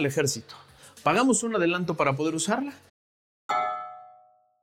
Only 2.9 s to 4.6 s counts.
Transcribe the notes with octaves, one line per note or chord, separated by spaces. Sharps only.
D#5 F#5 G5 C#6 D#6 E6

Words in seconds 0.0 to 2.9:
al ejército. Pagamos un adelanto para poder usarla